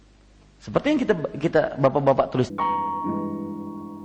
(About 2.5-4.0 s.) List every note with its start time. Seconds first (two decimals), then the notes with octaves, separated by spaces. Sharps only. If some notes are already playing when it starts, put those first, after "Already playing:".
Already playing: G2 E3 G#3
2.58 A#5 C#6
3.04 G2 E3 G#3